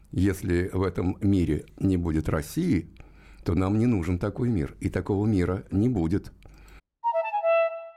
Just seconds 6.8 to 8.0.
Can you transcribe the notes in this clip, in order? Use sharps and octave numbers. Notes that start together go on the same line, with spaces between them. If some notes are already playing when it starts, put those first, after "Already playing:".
A#5
E5
A5
G#5
E5